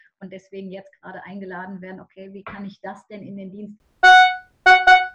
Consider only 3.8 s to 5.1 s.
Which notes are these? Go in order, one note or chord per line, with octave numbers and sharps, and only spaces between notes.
F#5
F#5
F#5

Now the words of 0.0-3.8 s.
Und deswegen jetzt gerade eingeladen werden, okay, wie kann ich das denn in den Dienst